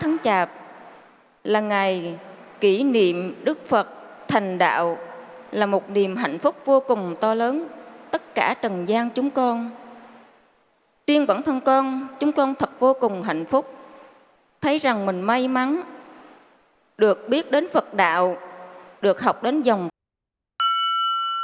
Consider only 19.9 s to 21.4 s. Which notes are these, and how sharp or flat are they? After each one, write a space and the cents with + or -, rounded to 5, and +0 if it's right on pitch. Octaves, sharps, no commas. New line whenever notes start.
E6 +40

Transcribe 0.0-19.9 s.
tháng Chạp, là ngày kỷ niệm Đức Phật thành đạo, là một niềm hạnh phúc vô cùng to lớn tất cả trần gian chúng con. Riêng bản thân con, chúng con thật vô cùng hạnh phúc, thấy rằng mình may mắn được biết đến Phật đạo, được học đến dòng